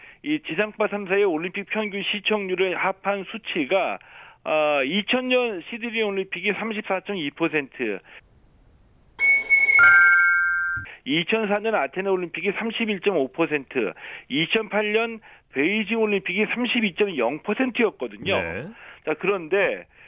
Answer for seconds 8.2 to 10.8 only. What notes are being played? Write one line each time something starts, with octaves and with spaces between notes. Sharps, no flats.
C#7
F6 G6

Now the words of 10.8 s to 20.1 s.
2004년 아테네 올림픽이 31.5%, 2008년 베이징 올림픽이 32.0%였거든요. 네. 자, 그런데